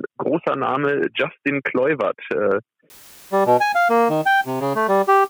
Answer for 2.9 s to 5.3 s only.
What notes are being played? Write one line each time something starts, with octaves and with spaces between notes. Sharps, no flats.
G3
B2
G#5
F5
A#3
D#3
G5
C3
C#3
A3
G3
G4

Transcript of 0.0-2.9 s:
großer Name Justin Kluivert, äh,